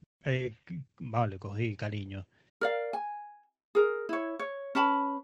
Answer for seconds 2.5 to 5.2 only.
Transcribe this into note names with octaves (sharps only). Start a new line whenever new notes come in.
A#4 D5 F5
G#5
G#4 A#4
E4 C#5
C#5
C#4 B4 A5 B5